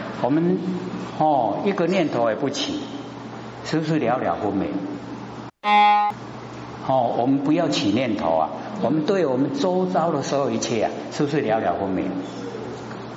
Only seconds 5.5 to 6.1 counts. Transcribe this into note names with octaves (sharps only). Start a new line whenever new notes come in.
G#3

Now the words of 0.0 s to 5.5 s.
我们哦，一个念头也不起，是不是了了不明？